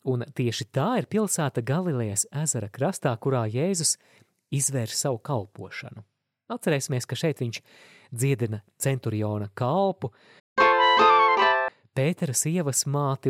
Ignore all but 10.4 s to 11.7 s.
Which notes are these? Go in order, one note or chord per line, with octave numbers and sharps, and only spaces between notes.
F4 A4 C5 C#6
B5
F4 A4 C5 D#6
D6
C#6
C6
G4 C5 E5 A5 B5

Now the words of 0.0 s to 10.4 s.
un tieši tā ir pilsēta Galilejas ezera krastā, kurā Jēzus izvērs savu kalpošanu. Atcerēsimies, ka šeit viņš dziedina centuriona kalpu,